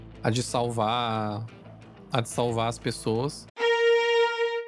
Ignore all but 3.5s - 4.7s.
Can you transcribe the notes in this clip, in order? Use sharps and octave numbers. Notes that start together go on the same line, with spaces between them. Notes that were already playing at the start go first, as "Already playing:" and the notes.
A#4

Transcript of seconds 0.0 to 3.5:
A de salvar. A de salvar as pessoas.